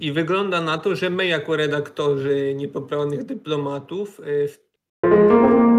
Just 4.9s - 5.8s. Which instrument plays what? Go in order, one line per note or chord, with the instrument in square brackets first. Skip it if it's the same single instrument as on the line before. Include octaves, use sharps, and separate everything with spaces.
[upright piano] F3
G#3
A#3
C4
A#3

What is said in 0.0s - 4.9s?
I wygląda na to, że my, jako redaktorzy niepoprawnych dyplomatów, e,